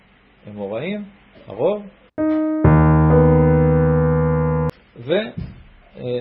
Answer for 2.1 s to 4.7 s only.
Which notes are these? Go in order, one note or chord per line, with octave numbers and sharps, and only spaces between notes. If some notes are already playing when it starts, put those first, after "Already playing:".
D#4
D#2
B3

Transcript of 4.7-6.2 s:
וזה